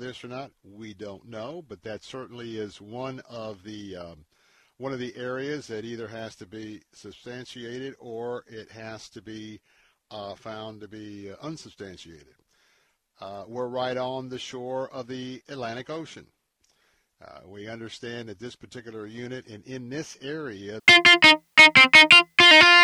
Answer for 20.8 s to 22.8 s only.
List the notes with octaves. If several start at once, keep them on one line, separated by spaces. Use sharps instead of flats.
F4
F4
D#4
D#4
C4
D#4
F4
F4
D#4
F4